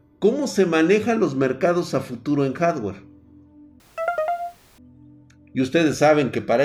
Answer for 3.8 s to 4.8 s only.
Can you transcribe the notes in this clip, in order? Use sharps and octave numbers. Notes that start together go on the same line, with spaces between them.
E5
F5
D#5
F5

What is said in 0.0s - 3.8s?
cómo se manejan los mercados a futuro en hardware.